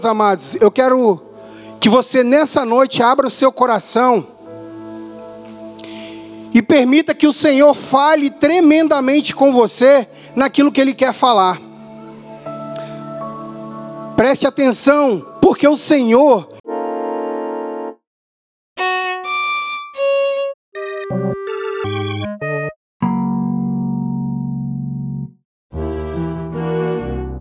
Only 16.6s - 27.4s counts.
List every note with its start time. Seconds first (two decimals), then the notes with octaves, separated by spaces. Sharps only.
16.67 A#3 C#4 D#4 F4 A4 A#4
18.78 F#4
19.25 D6
19.96 C#5
20.75 G4 D#5
21.10 C3 F#3 G3
21.47 A4 F6
21.84 G#2 G5 C#6
22.21 G#3
22.42 D3 D#5
23.02 C#2 F#3 A#3 B5
25.73 D#2 E4 G4
26.14 E3
26.52 E3 A#3 D4 F#4
27.03 C2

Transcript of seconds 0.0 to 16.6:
amados, eu quero que você nessa noite abra o seu coração e permita que o Senhor fale tremendamente com você naquilo que Ele quer falar. Preste atenção, porque o Senhor,